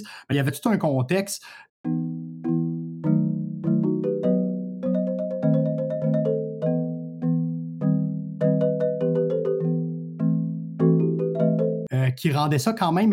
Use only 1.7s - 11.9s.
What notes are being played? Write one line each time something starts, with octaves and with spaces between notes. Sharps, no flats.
E3 B3 D#4
E3 B3 E4
D#3 F#3 A3 D#4
D#3 F#3 A3 E4
D#4 F#4
G4 B4
F#3 B3 B4 D#5
F#3 B3 C5
D#5
C5
D#5
C5
D#3 A3 C4 D#5
C5
D#5
C5
D#5
D#3 A3 C4 C5
D#5
A4 C5
E3 B3 B4 D#5
E3 B3
D#3 G3 C4
D#3 G3 C4 B4 D#5
B4 D#5
B4 D#5
E3 B3 G4 B4
G4 B4
A4 C5
G4 B4
E3 B3
E3 A3 C4
E3 A3 C4 F#4 A4
E4 G4
G4 B4
E5
E3 A3 C4 B4 D#5
A4 C5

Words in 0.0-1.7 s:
ben, il y avait tout un contexte